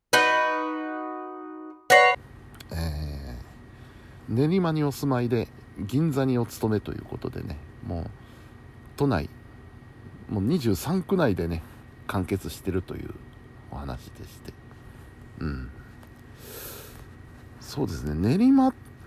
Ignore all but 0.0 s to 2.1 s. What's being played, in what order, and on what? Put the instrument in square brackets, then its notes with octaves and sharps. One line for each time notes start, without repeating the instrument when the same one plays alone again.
[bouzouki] D#4 F#4 B4
[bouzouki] B4 C#5 [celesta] F#5 A#6 C7